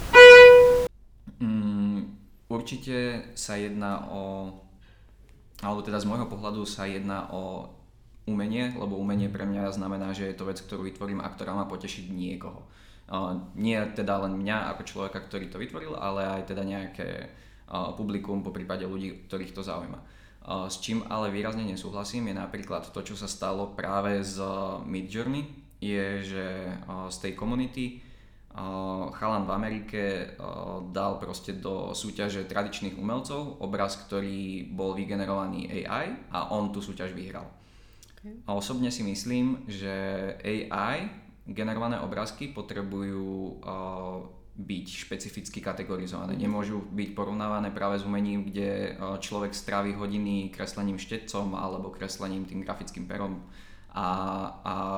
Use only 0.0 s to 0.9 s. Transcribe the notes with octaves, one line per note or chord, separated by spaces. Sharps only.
B4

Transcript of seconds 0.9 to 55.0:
Mm, určite sa jedná o, alebo teda z môjho pohľadu sa jedná o umenie, lebo umenie pre mňa znamená, že je to vec, ktorú vytvorím a ktorá má potešiť niekoho nie teda len mňa ako človeka, ktorý to vytvoril, ale aj teda nejaké publikum, po prípade ľudí, ktorých to zaujíma. S čím ale výrazne nesúhlasím je napríklad to, čo sa stalo práve z Midjourney, je, že z tej komunity chalan v Amerike dal proste do súťaže tradičných umelcov obraz, ktorý bol vygenerovaný AI a on tú súťaž vyhral. Okay. A osobne si myslím, že AI generované obrázky potrebujú byť špecificky kategorizované. Nemôžu byť porovnávané práve s umením, kde človek strávi hodiny kreslením štetcom alebo kreslením tým grafickým perom a, a